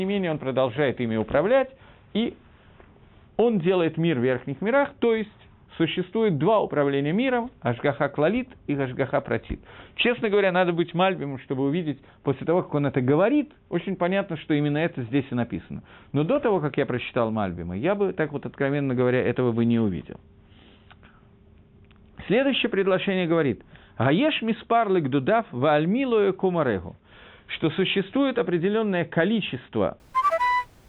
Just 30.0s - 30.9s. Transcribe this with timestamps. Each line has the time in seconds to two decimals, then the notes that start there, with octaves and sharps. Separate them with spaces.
30.15 C6
30.23 D6
30.31 E5
30.39 B5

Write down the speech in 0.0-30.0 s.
не менее он продолжает ими управлять, и он делает мир в верхних мирах, то есть существует два управления миром, Ашгаха Клалит и Ашгаха Протит. Честно говоря, надо быть Мальбимом, чтобы увидеть, после того, как он это говорит, очень понятно, что именно это здесь и написано. Но до того, как я прочитал Мальбима, я бы, так вот откровенно говоря, этого бы не увидел. Следующее предложение говорит, «Гаеш миспарлик дудав ваальмилою кумарегу», что существует определенное количество...